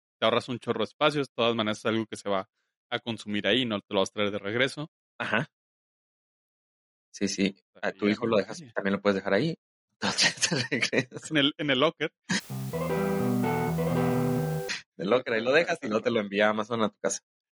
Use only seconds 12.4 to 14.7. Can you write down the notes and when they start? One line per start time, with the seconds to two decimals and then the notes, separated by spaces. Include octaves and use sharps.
12.50 C2
12.73 E2 B4
12.81 C5
12.90 G4 B4
12.97 G3
13.19 B2
13.43 E2 F#4 A4
13.67 E2
13.78 B4
13.87 B2 C5
13.95 G4 B4
14.14 D#2
14.36 D#2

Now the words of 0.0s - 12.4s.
Te ahorras un chorro de espacio, de todas maneras es algo que se va a consumir ahí, no te lo vas a traer de regreso. Ajá. Sí, sí. A tu Ya, hijo lo dejas, también lo puedes dejar ahí. Entonces te regresas En el, en el locker